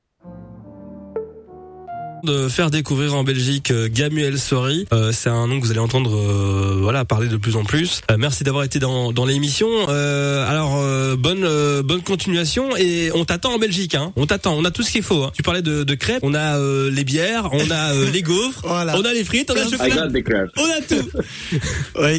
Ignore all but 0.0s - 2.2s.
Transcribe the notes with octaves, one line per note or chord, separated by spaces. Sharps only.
B1 A2 F3
D#2 G3 D4
A4
D#2 D#3 F#4
A#2 D#3 F5